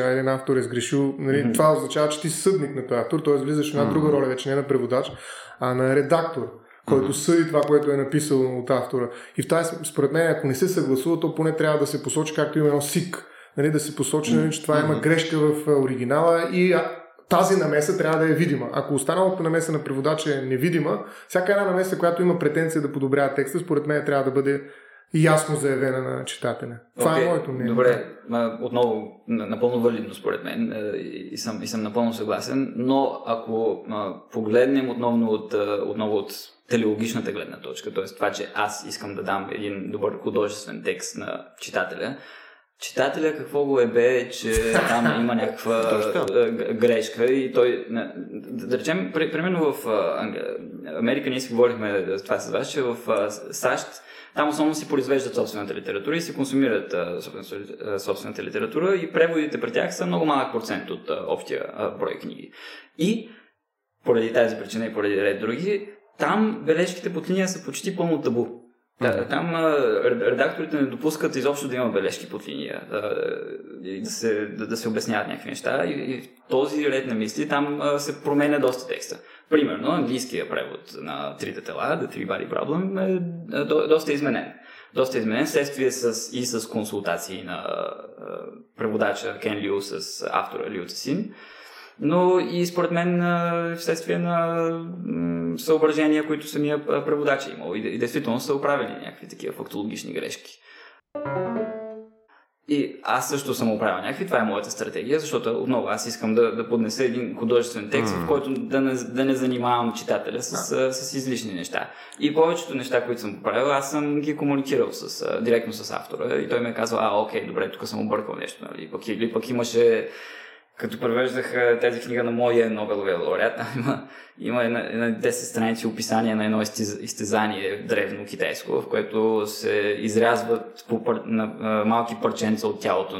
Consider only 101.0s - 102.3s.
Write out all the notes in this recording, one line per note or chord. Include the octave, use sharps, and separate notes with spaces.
D4
C#3
F#3
A#3
A3